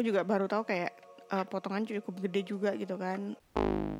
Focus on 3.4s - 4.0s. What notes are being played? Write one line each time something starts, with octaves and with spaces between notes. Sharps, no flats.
G#1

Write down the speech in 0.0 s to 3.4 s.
juga baru tahu kayak uh, potongan cukup gede juga gitu kan